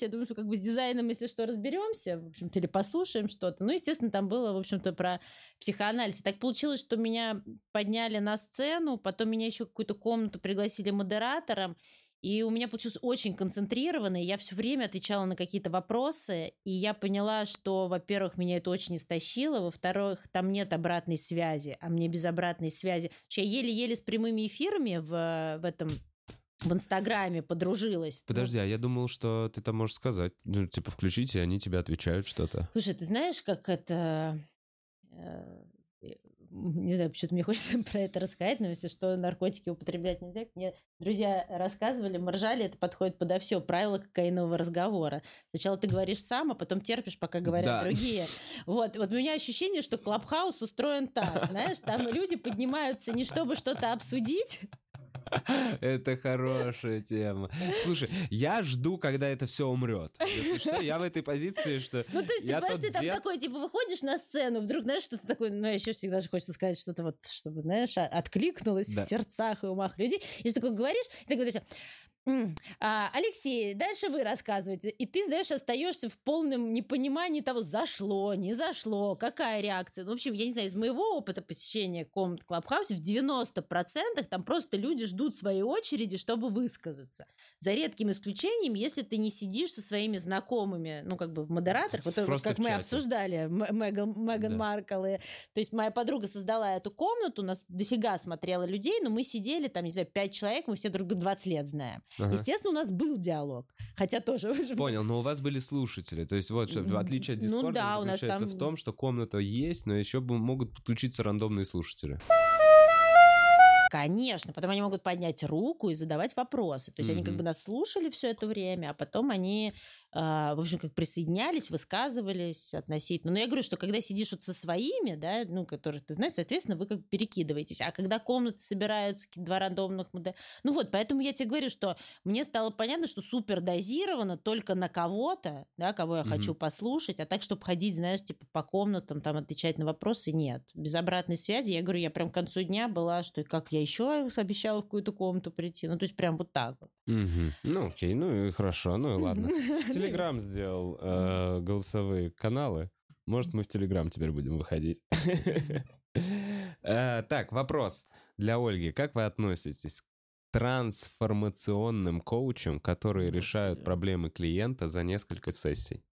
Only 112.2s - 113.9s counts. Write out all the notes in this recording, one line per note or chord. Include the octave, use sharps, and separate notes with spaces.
E5
D#5
E5
F5
F#5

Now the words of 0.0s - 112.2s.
Я думаю, что как бы с дизайном, если что, разберемся, в общем-то, или послушаем что-то. Ну, естественно, там было, в общем-то, про психоанализ. И так получилось, что меня подняли на сцену, потом меня еще в какую-то комнату пригласили модератором. И у меня получилось очень концентрированно, я все время отвечала на какие-то вопросы, и я поняла, что, во-первых, меня это очень истощило, во-вторых, там нет обратной связи, а мне без обратной связи... Я еле-еле с прямыми эфирами в, в этом в Инстаграме подружилась. Подожди, а я думал, что ты там можешь сказать. Ну, типа, включите, и они тебе отвечают что-то. Слушай, ты знаешь, как это... Не знаю, почему-то мне хочется про это рассказать, но если что, наркотики употреблять нельзя. Мне друзья рассказывали, мы ржали, это подходит подо все. Правила кокаинового разговора. Сначала ты говоришь сам, а потом терпишь, пока говорят Да. другие. Вот, вот у меня ощущение, что Клабхаус устроен так, знаешь, там люди поднимаются не чтобы что-то обсудить, Это хорошая тема. Слушай, я жду, когда это все умрет. Если что, я в этой позиции, что... Ну, то есть, ты я понимаешь, ты там дед- такой, типа, выходишь на сцену, вдруг, знаешь, что-то такое, ну, еще всегда же хочется сказать что-то вот, чтобы, знаешь, откликнулось Да. в сердцах и умах людей. И ты такой говоришь, и ты говоришь, «М, а, Алексей, дальше вы рассказываете. И ты, знаешь, остаешься в полном непонимании того, зашло, не зашло, какая реакция. Ну, в общем, я не знаю, из моего опыта посещения комнат Клабхауса в 90% там просто люди ждут своей очереди, чтобы высказаться. За редким исключением, если ты не сидишь со своими знакомыми, ну, как бы в модераторах, вот как мы обсуждали, Меган, Меган Да. Маркл. и- то есть моя подруга создала эту комнату, у нас дофига смотрела людей, но мы сидели, там, не знаю, пять человек, мы все друг друга 20 лет знаем. Ага. Естественно, у нас был диалог. Хотя тоже... Понял, но у вас были слушатели. То есть вот, в отличие от Ну Discord, да, у нас там- в том, что комната есть, но еще могут подключиться рандомные слушатели.